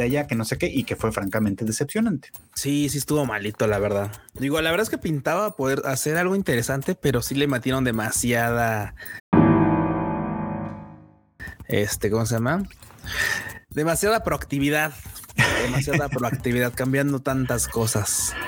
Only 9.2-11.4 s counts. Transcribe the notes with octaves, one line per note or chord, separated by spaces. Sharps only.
G#1 D#2 E3